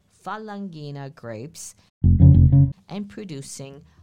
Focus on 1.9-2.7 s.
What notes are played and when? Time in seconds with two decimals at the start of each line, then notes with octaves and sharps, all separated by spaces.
2.04 F1
2.20 F2 C#3
2.34 F1
2.52 C#3